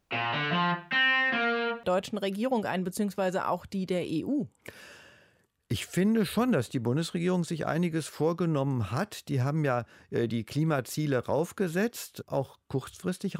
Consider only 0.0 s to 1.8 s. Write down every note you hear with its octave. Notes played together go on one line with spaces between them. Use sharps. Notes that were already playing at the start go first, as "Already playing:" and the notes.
A#2
D3
F3
C4
A#3